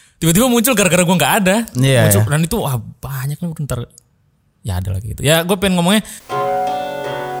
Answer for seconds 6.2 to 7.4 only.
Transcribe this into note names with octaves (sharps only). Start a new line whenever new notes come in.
C#3 F#3 B3 F4
D4
C#3 F#3 B3